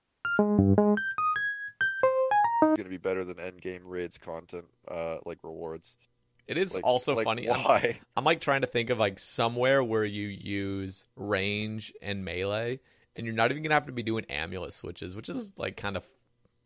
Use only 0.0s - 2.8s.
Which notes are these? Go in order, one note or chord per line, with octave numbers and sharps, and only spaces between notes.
F6
G#3
G2
G#3
G6
D#6
G#6
G6
C5
G#5
A#5
D#4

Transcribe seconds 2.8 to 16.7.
gonna be better than end game raids content. Uh, like rewards. It is Like, also like, funny. I'm- Why? I'm like trying to think of like somewhere where you use range and melee, and you're not even gonna have to be doing amulet switches, which is like kind of